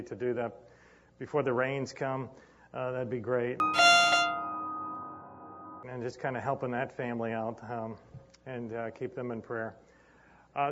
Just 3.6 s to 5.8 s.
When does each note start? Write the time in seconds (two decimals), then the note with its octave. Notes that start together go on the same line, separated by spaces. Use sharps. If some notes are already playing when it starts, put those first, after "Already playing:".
Already playing: D#6
3.76 F5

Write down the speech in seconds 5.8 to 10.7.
And just kind of helping that family out um, and uh, keep them in prayer. Uh,